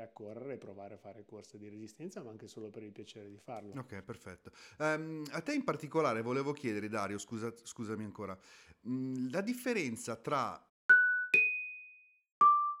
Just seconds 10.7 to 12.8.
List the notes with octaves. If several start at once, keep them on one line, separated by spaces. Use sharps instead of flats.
F#6
D#7
D6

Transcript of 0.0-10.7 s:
a correre e provare a fare corse di resistenza ma anche solo per il piacere di farlo. Ok perfetto. Um, a te in particolare volevo chiedere Dario scusa, scusami ancora mm, la differenza tra